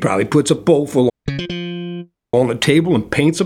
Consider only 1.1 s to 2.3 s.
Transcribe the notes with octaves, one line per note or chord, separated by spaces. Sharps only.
C#3
F3
F3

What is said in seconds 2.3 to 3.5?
on the table and paints a